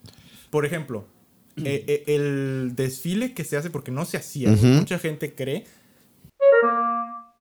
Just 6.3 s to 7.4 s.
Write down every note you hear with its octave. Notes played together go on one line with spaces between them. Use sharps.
C#5
A#4
A#3